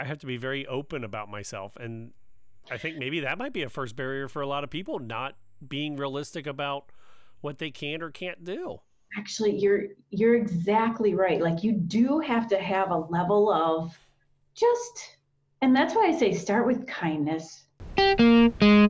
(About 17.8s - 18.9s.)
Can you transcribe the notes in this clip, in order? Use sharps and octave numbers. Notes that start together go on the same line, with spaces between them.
G4
A#3
G#3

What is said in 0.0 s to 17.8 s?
I have to be very open about myself, and I think maybe that might be a first barrier for a lot of people, not being realistic about what they can or can't do. Actually, you're you're exactly right. Like you do have to have a level of just, and that's why I say start with kindness